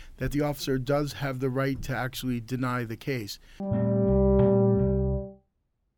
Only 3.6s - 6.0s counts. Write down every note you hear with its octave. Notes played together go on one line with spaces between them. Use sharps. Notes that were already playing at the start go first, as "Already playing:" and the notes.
Already playing: G3
A#2 A3 C4
C2
A#2 A3 C4
C2